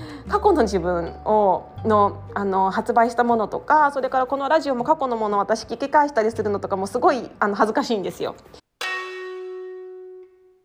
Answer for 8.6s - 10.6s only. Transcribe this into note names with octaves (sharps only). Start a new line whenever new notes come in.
F#4 E6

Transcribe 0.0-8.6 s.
過去の自分をのあの発売したものとかそれからこのラジオも過去のものを私聞き返したりするのとかもすごいあの恥ずかしいんですよ。